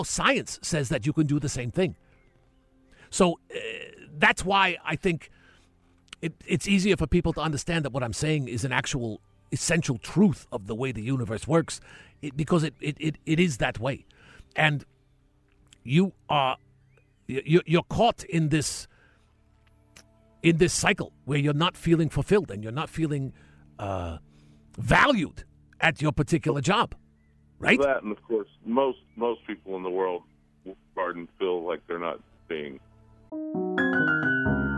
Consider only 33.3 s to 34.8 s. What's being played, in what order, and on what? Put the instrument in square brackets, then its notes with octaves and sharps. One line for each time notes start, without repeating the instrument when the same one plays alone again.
[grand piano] D#4
F#3
C4 G#6
F#6
D#3
F6
C3 F#6
C#2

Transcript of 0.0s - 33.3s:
science says that you can do the same thing. So uh, that's why I think it, it's easier for people to understand that what I'm saying is an actual essential truth of the way the universe works it, because it, it, it, it is that way. And you are you- you're caught in this in this cycle where you're not feeling fulfilled and you're not feeling uh, valued at your particular job, right? That and of course, most most people in the world, Garden, feel like they're not being